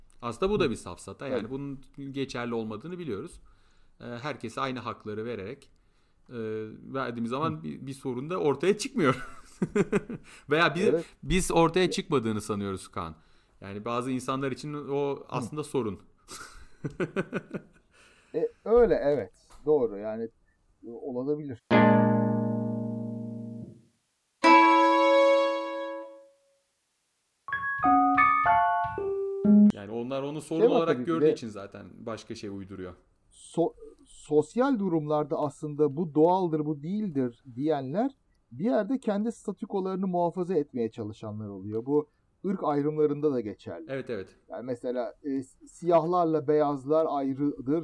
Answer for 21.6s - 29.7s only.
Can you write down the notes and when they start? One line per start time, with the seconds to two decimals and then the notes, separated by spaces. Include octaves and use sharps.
21.71 A#2 G#3 D4
24.44 E4 A4 C#5
27.48 C#6 G#6
27.83 C#4 F#5 D#6
28.17 D6 D#6 A6 C#7
28.46 F5 A5 C#6 F#6
28.98 G4
29.45 G#3